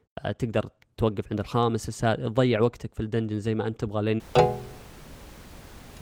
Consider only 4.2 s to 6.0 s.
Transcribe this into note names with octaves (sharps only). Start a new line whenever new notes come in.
B2 G#3